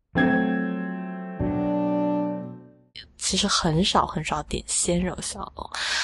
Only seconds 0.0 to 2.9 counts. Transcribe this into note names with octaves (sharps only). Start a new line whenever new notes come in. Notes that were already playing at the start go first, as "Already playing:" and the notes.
F3 F#3 A3 C4 G#6
B2 F#3 D4